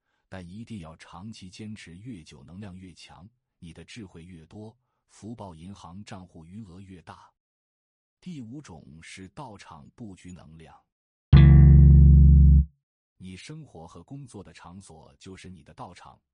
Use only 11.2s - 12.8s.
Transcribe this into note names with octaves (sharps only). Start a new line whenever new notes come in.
C#2 E3